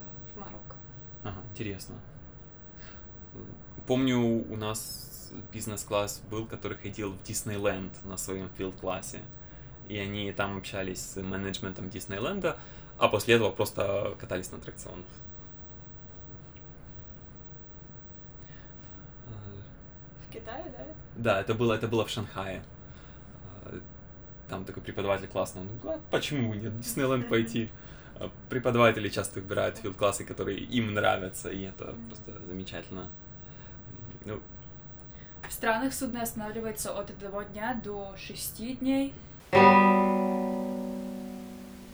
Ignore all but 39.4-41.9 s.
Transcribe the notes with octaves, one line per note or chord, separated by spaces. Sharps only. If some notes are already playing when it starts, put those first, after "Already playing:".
F#3 G3 B3